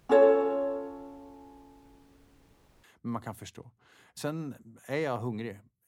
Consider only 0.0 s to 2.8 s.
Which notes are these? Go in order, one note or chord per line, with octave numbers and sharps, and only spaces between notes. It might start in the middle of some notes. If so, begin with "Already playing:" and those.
C#4 F4 A4 C#5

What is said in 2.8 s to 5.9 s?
Men man kan förstå. Sen är jag hungrig